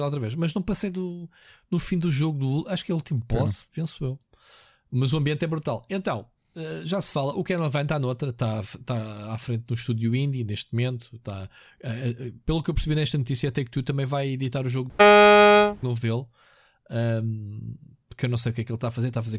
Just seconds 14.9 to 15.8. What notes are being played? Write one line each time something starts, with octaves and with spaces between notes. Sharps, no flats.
G#3